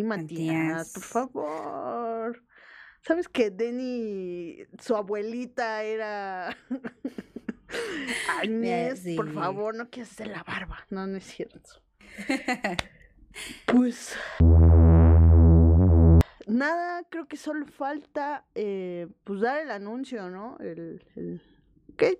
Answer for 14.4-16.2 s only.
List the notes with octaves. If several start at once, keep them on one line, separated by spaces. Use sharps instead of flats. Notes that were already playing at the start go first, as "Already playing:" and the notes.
Already playing: E2
F#2
E2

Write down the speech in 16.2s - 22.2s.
nada, creo que solo falta eh, pues dar el anuncio, ¿no? El, el- que,